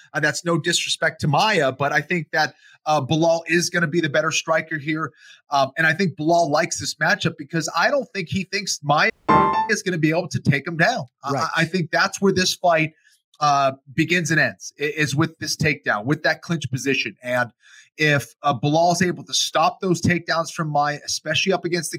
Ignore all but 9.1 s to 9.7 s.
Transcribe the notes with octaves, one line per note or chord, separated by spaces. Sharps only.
F1 F2 D#3 G3 A5 C6
A5